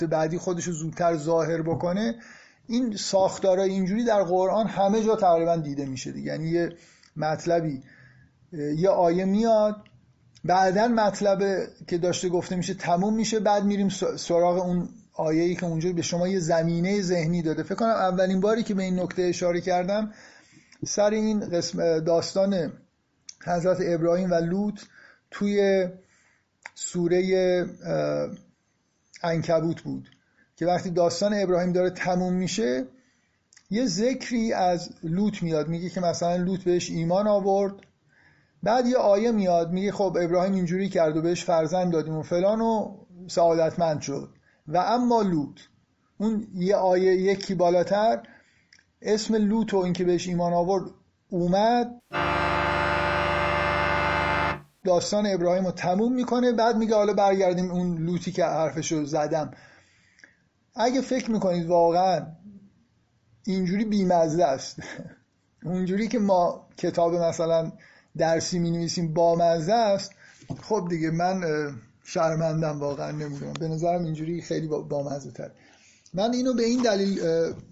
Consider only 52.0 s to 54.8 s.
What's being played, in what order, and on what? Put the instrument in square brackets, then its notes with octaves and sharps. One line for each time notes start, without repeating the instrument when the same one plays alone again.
[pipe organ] D2 G2 F3 D4 F5 E6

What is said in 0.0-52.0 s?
بعدی خودش رو زودتر ظاهر بکنه این ساختارای اینجوری در قرآن همه جا تقریبا دیده میشه دیگه. یعنی یه مطلبی یه آیه میاد بعدا مطلب که داشته گفته میشه تموم میشه بعد میریم سراغ اون آیه‌ای که اونجا به شما یه زمینه ذهنی داده. فکر کنم اولین باری که به این نکته اشاره کردم سر این قسم داستان حضرت ابراهیم و لوط توی سوره انکبوت بود که وقتی داستان ابراهیم داره تموم میشه یه ذکری از لوط میاد. میگه که مثلا لوط بهش ایمان آورد بعد یه آیه میاد میگه خب ابراهیم اینجوری کرد و بهش فرزند دادیم و فلان و سعادتمند شد. و اما لوط اون یه آیه یکی بالاتر اسم لوط و اینکه بهش ایمان آورد اومد